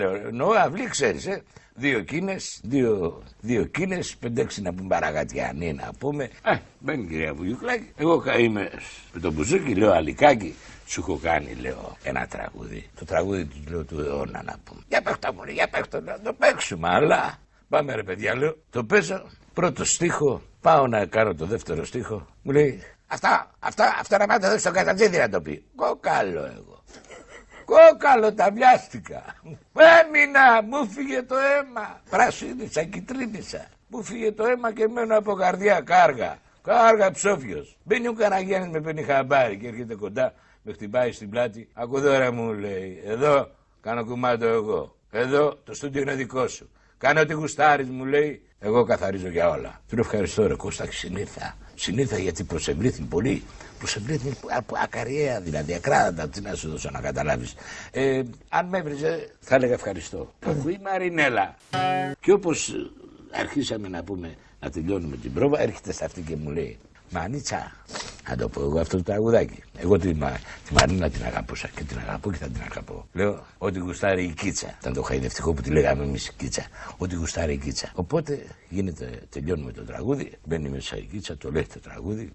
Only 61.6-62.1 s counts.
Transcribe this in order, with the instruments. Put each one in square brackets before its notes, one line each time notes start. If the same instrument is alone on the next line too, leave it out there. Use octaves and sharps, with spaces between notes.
[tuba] C#3 [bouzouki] F#3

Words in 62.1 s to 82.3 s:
και όπως ε, αρχίσαμε να πούμε να τελειώνουμε την πρόβα έρχεται σε αυτή και μου λέει Μανίτσα, να το πω εγώ αυτό το τραγουδάκι. Εγώ τη, Μα, τη Μαρίνα την αγαπούσα και την αγαπώ και θα την αγαπώ. Λέω ότι γουστάρει η κίτσα. Ήταν το χαϊδευτικό που τη λέγαμε εμείς η κίτσα. Ότι γουστάρει η κίτσα. Οπότε γίνεται, τελειώνουμε το τραγούδι, μπαίνει μέσα η κίτσα, το λέει το τραγούδι,